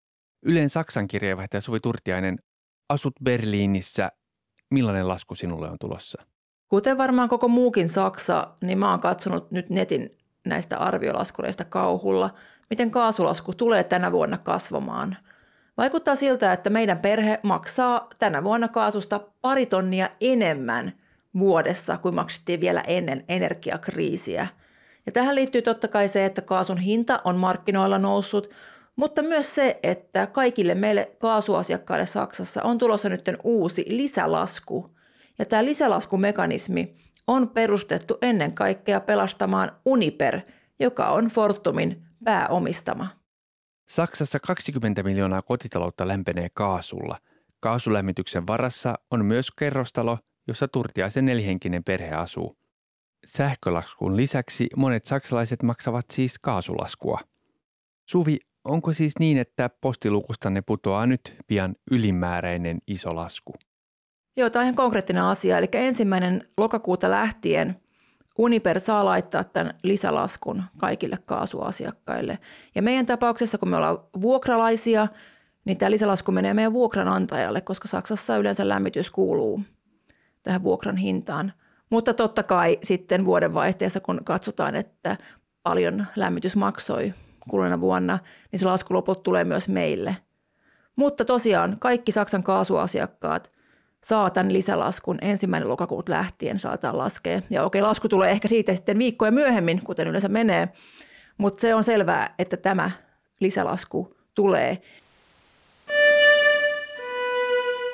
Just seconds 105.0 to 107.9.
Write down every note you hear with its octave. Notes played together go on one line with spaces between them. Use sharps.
D5
B4